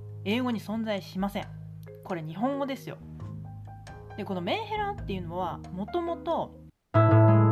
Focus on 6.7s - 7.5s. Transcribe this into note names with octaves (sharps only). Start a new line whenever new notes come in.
A2 E4
A2
G#3